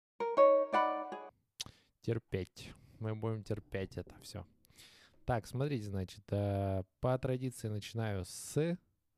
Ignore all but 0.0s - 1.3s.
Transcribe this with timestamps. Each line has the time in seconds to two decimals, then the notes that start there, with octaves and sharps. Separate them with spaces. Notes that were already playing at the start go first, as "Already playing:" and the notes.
0.20 A#4
0.37 D#4 C#5
0.72 D#4 D5 F#5 B5
1.12 G#4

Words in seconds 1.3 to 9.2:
терпеть. Мы будем терпеть это все. Так, смотрите, значит, э, по традиции начинаю с...